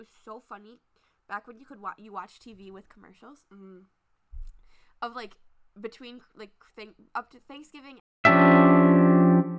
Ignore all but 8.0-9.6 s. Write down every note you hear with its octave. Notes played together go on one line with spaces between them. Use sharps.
F3 C#4 D4 G4 E5